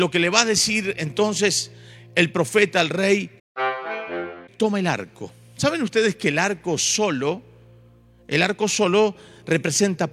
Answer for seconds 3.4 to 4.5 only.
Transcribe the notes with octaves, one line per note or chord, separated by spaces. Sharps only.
C3
E3 A3
F2